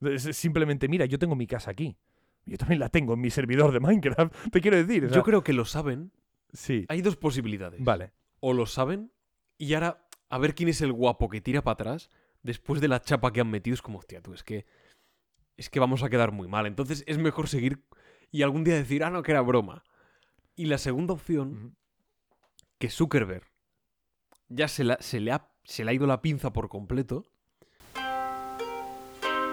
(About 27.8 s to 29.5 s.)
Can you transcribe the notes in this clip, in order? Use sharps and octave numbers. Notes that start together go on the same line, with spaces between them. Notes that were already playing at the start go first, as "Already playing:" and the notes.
C4 G4 C5
A#4
C4 D#4 G4 C5